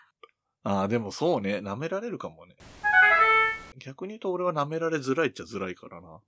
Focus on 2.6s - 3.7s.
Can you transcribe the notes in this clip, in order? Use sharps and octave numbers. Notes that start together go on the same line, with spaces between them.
G#5
F#5
G#4
E5
A4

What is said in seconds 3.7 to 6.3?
逆に言うと俺は舐められづらいっちゃづらいからな。